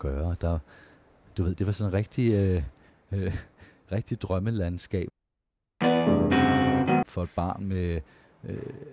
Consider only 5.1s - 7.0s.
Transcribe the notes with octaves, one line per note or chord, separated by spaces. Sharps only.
E2 B3 B4 D5
F1 G2 G#4
C#3 C4 F#4
G#2 D#3 F#3 B3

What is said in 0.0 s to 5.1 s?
gøre. Der, du ved, det var sådan en rigtig, øh, øh, rigtig drømmelandskab